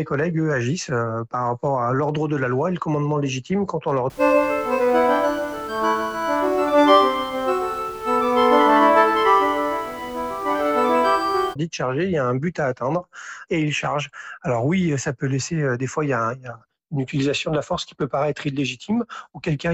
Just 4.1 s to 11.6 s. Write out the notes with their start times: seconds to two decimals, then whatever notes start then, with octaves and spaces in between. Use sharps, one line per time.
4.19 D4 C5
4.33 D4
4.49 A4
4.64 B3
4.70 C5
4.79 B3 B4
4.93 E4 F#5
5.08 D4 G5
5.23 D4 F#6
5.39 D4
5.53 A4
5.68 A3 G6
5.83 E4 F#6
5.98 E4
6.13 E4
6.28 D4
6.42 F#4
6.57 D4 E6
6.67 D6
6.73 D4
6.78 D6
6.87 G4 C6
7.02 C4
7.17 C4
7.32 C4
7.47 F#4 E6
7.61 A4
7.77 A4
7.92 A4
8.06 B3 E6
8.21 B3 D6
8.36 A4 C6
8.51 D4 C6
8.59 B5
8.65 A3 A5
8.75 B5
8.81 E4
8.96 A4 A5
9.06 A5
9.11 A4 C6
9.25 G4 B5
9.41 D4
9.56 A4
9.71 E4
9.86 B3
10.00 B3
10.14 E4
10.30 G4
10.45 D4 F#5 B5
10.54 G5
10.59 A4
10.64 F#5
10.75 B3 E6
10.84 D6
10.89 E4
10.94 E6
11.04 G4 G6
11.19 G4
11.34 F#4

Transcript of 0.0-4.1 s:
collègues agissent par rapport à l'ordre de la loi et le commandement légitime. Quand on leur